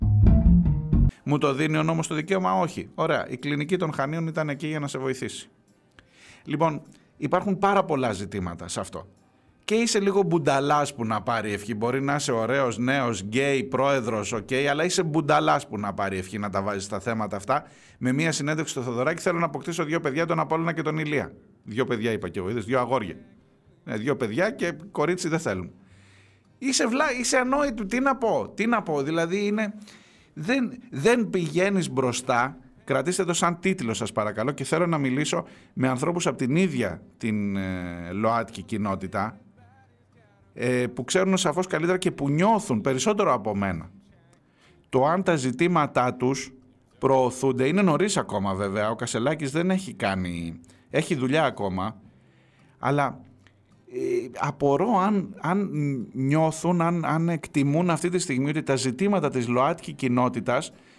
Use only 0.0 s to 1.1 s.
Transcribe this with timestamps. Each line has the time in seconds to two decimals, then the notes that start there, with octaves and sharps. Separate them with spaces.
0.02 G#2
0.23 E3 A3
0.45 F3
0.65 D#3
0.93 F#1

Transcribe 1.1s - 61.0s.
Μου το δίνει ο νόμος το δικαίωμα, όχι. Ωραία, η κλινική των Χανίων ήταν εκεί για να σε βοηθήσει. Λοιπόν, υπάρχουν πάρα πολλά ζητήματα σε αυτό. Και είσαι λίγο μπουνταλάς που να πάρει ευχή. Μπορεί να είσαι ωραίος, νέος, γκέι, πρόεδρος, οκ, αλλά είσαι μπουνταλάς που να πάρει ευχή να τα βάζεις στα θέματα αυτά. Με μία συνέντευξη στο Θεοδωράκη θέλω να αποκτήσω δύο παιδιά, τον Απόλλωνα και τον Ηλία. Δύο παιδιά είπα και εγώ, είδες, δύο αγόρια. Ναι, δύο παιδιά και κορίτσι δεν θέλουν. Είσαι, βλά, είσαι ανόητο, τι να πω, τι να πω, δηλαδή είναι, δεν, δεν πηγαίνεις μπροστά, κρατήστε το σαν τίτλο σας παρακαλώ και θέλω να μιλήσω με ανθρώπους από την ίδια την ε, ΛΟΑΤΚΙ κοινότητα ε, που ξέρουν σαφώς καλύτερα και που νιώθουν περισσότερο από μένα. Το αν τα ζητήματά τους προωθούνται, είναι νωρίς ακόμα βέβαια, ο Κασελάκης δεν έχει κάνει, έχει δουλειά ακόμα, αλλά ε, απορώ αν, αν νιώθουν, αν, αν εκτιμούν αυτή τη στιγμή ότι τα ζητήματα της ΛΟΑΤΚΙ κοινότητας